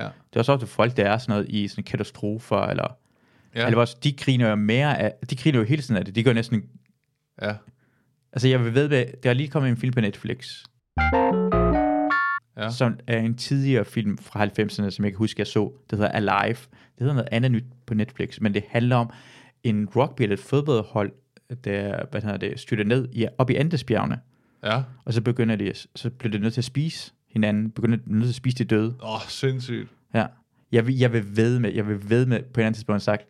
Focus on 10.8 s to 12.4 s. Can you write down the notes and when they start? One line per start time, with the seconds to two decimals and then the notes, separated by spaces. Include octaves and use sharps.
10.97 D#2 G5 F6 C7
11.12 C4 A#4 C5 F5 A5 A#5
11.31 F#3 A4
11.52 A#1 F3 F4 G#4 E5 D#6
11.71 D4 D#5 F#5
12.10 C#6 F6 A6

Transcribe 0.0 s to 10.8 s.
Det er også ofte folk, der er sådan noget i sådan katastrofer, eller, ja. Eller også, de griner jo mere af, de griner jo hele tiden af det, de gør næsten, Ja. altså jeg vil ved, der er lige kommet en film på Netflix,